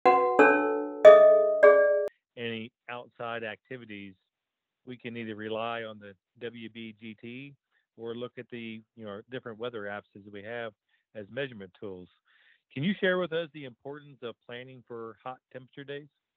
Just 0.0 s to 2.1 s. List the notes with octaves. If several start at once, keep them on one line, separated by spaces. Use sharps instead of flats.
F#4 B4 F#5
D4 A4 C#5 A5 E6
G#4 A4 D#5 E5 D#6
G#4 D5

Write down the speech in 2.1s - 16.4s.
any outside activities, we can either rely on the WBGT or look at the you know different weather apps that we have as measurement tools. Can you share with us the importance of planning for hot temperature days?